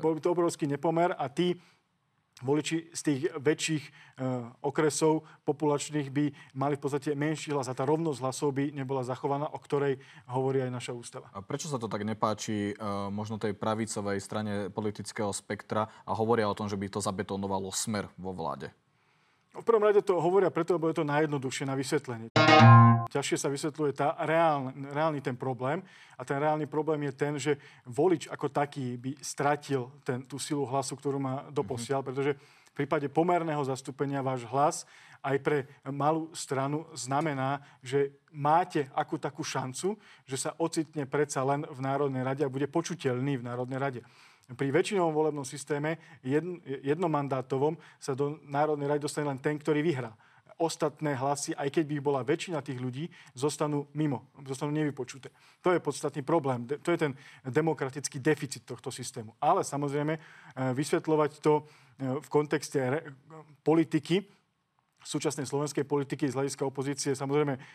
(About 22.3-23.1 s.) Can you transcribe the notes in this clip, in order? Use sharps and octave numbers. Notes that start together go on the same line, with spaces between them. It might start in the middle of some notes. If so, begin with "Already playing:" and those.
D#3
D#3
A#2